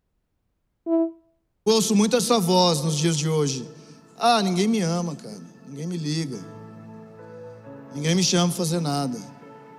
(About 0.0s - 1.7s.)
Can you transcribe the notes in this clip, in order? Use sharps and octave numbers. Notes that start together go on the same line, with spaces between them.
E4